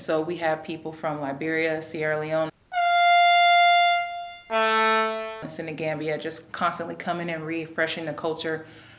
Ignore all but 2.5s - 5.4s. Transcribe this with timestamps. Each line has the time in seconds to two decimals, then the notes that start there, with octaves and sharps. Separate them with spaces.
2.74 F5
4.52 A3